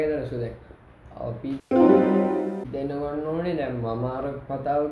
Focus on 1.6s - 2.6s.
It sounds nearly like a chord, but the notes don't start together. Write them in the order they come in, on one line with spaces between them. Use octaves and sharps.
C4 F4 D#4 F#3 G3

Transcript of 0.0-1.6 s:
දරසුද අපි